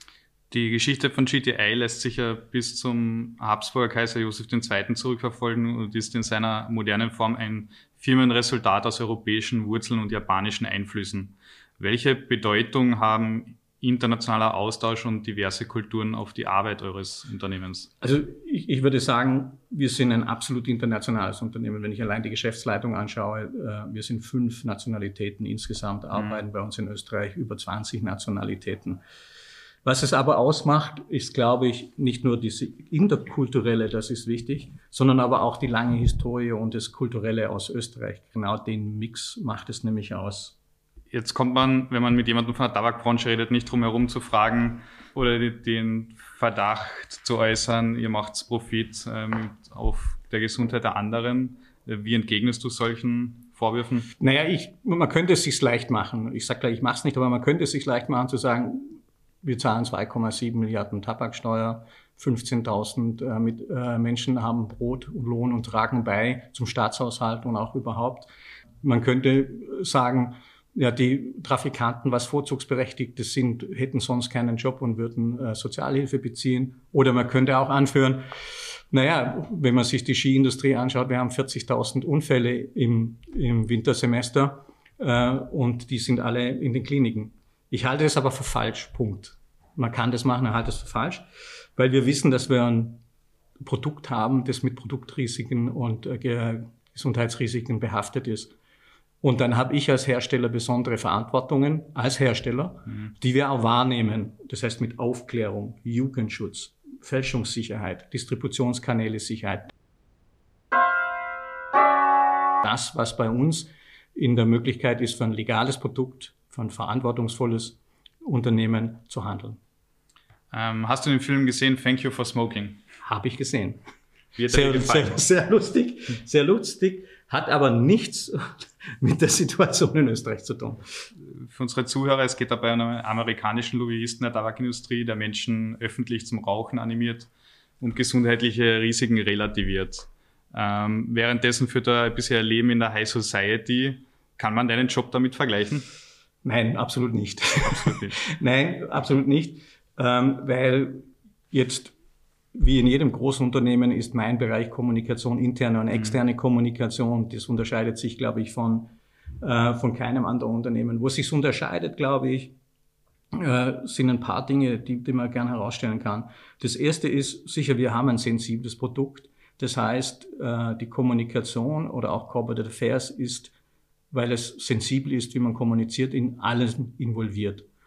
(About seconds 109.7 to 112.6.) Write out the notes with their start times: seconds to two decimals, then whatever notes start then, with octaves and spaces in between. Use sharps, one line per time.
110.72 B4 C5 E5 F5
111.73 C#4 F#4 D5 E5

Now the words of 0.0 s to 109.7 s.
Die Geschichte von GTI lässt sich ja bis zum Habsburger Kaiser Josef II. zurückverfolgen und ist in seiner modernen Form ein Firmenresultat aus europäischen Wurzeln und japanischen Einflüssen. Welche Bedeutung haben internationaler Austausch und diverse Kulturen auf die Arbeit eures Unternehmens? Also ich, ich, würde sagen, wir sind ein absolut internationales Unternehmen. Wenn ich allein die Geschäftsleitung anschaue, äh, wir sind fünf Nationalitäten insgesamt, mhm. arbeiten mhm. bei uns in Österreich über 20 Nationalitäten. Was es aber ausmacht, ist, glaube ich, nicht nur diese interkulturelle, das ist wichtig, sondern aber auch die lange Historie und das Kulturelle aus Österreich. Genau den Mix macht es nämlich aus. Jetzt kommt man, wenn man mit jemandem von der Tabakbranche redet, nicht drum herum zu fragen oder den Verdacht zu äußern, ihr macht Profit ähm, auf der Gesundheit der anderen. Wie entgegnest du solchen Vorwürfen? Naja, ich, man könnte es sich leicht machen. Ich sage gleich, ich mache es nicht, aber man könnte es sich leicht machen zu sagen, wir zahlen 2,7 Milliarden Tabaksteuer, 15.000 äh, äh, Menschen haben Brot und Lohn und tragen bei zum Staatshaushalt und auch überhaupt. Man könnte sagen, ja, die Trafikanten, was Vorzugsberechtigte sind, hätten sonst keinen Job und würden äh, Sozialhilfe beziehen. Oder man könnte auch anführen, naja, wenn man sich die Skiindustrie anschaut, wir haben 40.000 Unfälle im, im Wintersemester äh, und die sind alle in den Kliniken. Ich halte es aber für falsch, Punkt. Man kann das machen, ich halte es für falsch, weil wir wissen, dass wir ein Produkt haben, das mit Produktrisiken und äh, Gesundheitsrisiken behaftet ist. Und dann habe ich als Hersteller besondere Verantwortungen als Hersteller, mhm. die wir auch wahrnehmen. Das heißt mit Aufklärung, Jugendschutz, Fälschungssicherheit, Distributionskanäle Sicherheit.